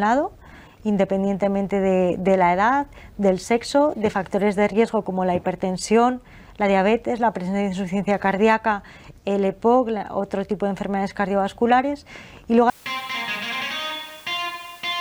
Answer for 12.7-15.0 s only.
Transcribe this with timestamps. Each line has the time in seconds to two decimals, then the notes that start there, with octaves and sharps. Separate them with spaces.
12.87 C4
13.10 C4
13.14 A#3
13.28 G#3
13.43 A#3
13.52 C4
13.62 C#4
13.71 D#4
14.27 F4
14.84 F4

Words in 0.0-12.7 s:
lado, independientemente de, la edad, del sexo, de factores de riesgo como la hipertensión, la diabetes, la presencia de insuficiencia cardíaca, el EPOC, otro tipo de enfermedades cardiovasculares. Y luego